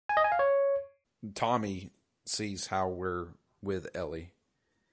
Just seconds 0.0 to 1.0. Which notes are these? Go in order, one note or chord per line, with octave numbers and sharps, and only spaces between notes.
G#5
D#5
G#5
F5
C#5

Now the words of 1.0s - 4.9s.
Tommy sees how we're with Ellie,